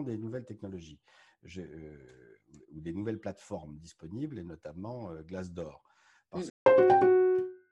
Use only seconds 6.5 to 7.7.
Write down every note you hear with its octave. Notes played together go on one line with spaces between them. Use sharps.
C5
F#4
G5
F#4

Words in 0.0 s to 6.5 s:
des nouvelles technologies ou des nouvelles plateformes disponibles, et notamment Glassdoor. Parce